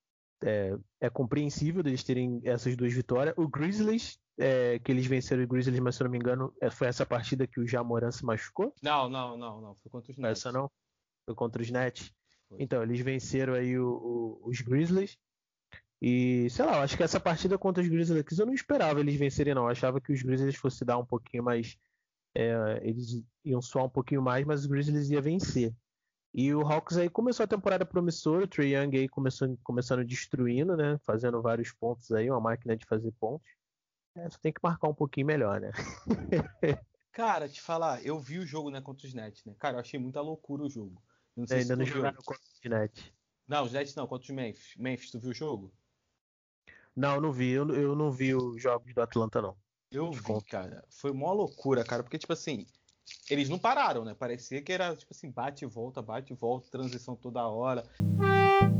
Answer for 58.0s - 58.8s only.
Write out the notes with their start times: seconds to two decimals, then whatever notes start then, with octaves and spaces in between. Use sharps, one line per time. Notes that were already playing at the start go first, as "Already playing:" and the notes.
Already playing: G#2 E3 G3
58.21 G4
58.61 A2 E3 G3